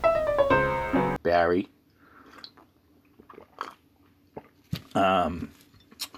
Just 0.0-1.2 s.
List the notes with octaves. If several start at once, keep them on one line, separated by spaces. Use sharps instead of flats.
E5
D#5
D5
C#5
C#2 C5
C#3 F#3 B3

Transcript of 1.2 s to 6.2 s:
Barry. Um,